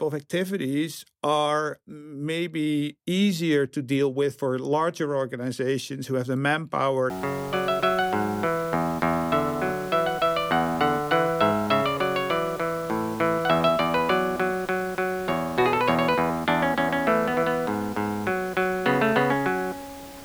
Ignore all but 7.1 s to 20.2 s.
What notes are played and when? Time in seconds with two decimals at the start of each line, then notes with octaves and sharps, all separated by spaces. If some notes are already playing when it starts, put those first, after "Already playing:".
Already playing: F#2
7.23 C#3
7.53 F#3 D5
7.68 E5
7.83 F#3 E5
7.99 F#5
8.13 G#2
8.43 E3
8.73 E2
9.02 E2
9.32 D3 E5
9.62 F#3
9.92 E3 E5
10.06 F#5
10.22 E3 E5
10.36 D5
10.51 E2 F#5
10.81 D3 F#5
11.11 E3 F#5
11.41 G#2 E5
11.70 C#3 E5
11.86 D5
12.00 F#3 D5
12.16 C#5
12.30 E3 D5
12.60 E3
12.90 A2
13.20 E3
13.45 F#5
13.50 E2 E5
13.64 E5
13.79 E2 D5
13.94 B4
14.09 F#3 D5
14.40 F#3
14.69 F#3
14.98 F#3
15.28 E2 C#5
15.58 B2 F#4
15.66 G#4
15.73 A4
15.81 B4
15.88 E2 C#5
15.99 C#5
16.08 B4
16.18 E2
16.48 E2 D4
16.62 C#4
16.78 E2 C#4
16.93 C#4
17.07 E3 A3
17.28 B3
17.37 E3
17.46 B3
17.67 G#2
17.96 G#2
18.27 F#3
18.57 F#3
18.86 C#3 B3
19.01 A3
19.16 C#3 B3
19.30 C#4
19.46 F#3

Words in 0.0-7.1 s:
of activities are maybe easier to deal with for larger organizations who have the manpower